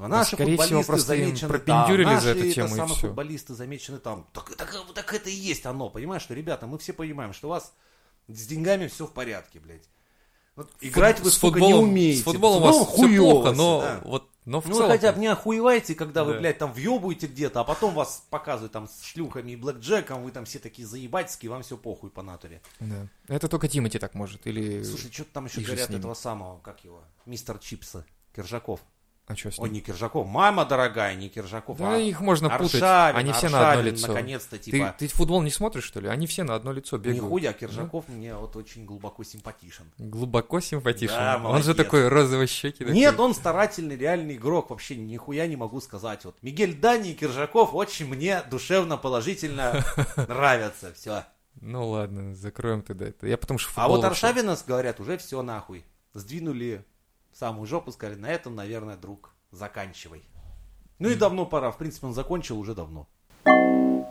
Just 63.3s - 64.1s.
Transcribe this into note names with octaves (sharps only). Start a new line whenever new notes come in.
C2 C4 D#5 F#5 C#6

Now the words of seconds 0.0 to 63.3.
А Наши скорее всего, футболисты просто им замечены там, за наши эту это тему, и самые всё. футболисты замечены там. Так, так, так это и есть оно, понимаешь, что, ребята, мы все понимаем, что у вас с деньгами все в порядке, блядь. Вот играть вы, с сука, футболом, не умеете. С футболом у вас все хуёво плохо, всё, но да. вот, но в Ну, целом... вы хотя бы не охуеваете, когда вы, Да. блядь, там въебуете где-то, а потом вас показывают там с шлюхами и блэкджеком, вы там все такие заебательские, вам все похуй по натуре. Да. Это только Тимати так может, или... Слушай, что-то там еще говорят этого самого, как его, мистер Чипса, Киржаков. А что с Ой, ним? не Киржаков, мама дорогая, не Киржаков, Да, а их можно путать, Аршавин, они все на одно лицо. наконец-то, Ты, типа, ты футбол не смотришь, что ли? Они все на одно лицо бегают. нихуя, Киржаков мне вот очень глубоко симпатичен. Глубоко симпатичен. Да, он молодец. же такой розовый щеки. Нет, он старательный, реальный игрок, вообще нихуя не могу сказать. Вот Мигель Дани и Киржаков очень мне душевно, положительно нравятся, все. Ну ладно, закроем тогда это. Я потому что А вот Аршавина, говорят, уже все нахуй. Сдвинули самую жопу, сказали, на этом, наверное, друг, заканчивай. Ну и давно пора, в принципе, он закончил уже давно.